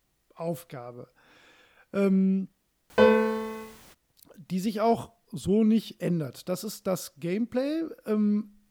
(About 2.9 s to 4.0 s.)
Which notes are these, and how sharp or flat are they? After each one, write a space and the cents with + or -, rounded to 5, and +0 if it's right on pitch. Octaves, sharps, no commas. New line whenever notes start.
A3 +0 B4 +35